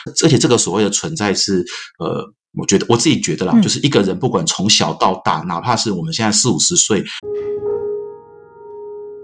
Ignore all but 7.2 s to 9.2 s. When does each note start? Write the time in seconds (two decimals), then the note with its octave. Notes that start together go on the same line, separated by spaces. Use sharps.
7.23 G#4
7.40 G#4
7.57 G#4
7.66 A#4
7.75 G#4